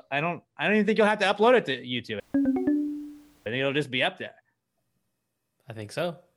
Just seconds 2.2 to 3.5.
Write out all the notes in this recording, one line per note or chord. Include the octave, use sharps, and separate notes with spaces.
C#4
C4
F#4
D4